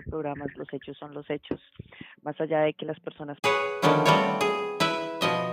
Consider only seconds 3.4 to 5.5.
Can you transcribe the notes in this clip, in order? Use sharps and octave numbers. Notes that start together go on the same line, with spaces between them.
G#4 B4 C#5 F#5
D3 D#3 F3 B3 C#4 E4
G3 A3 B3 C4 F4 C#5
G#4
E4 B4 E5
B2 F3 D#5 E5